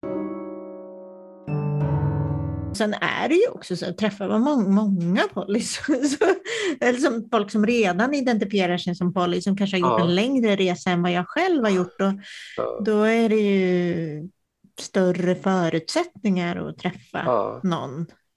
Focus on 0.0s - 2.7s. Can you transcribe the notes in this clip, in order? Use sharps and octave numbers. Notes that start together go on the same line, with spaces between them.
G3 D#4 E4 F#4 C#5
D3 G3 E7
E2 G#2 C#3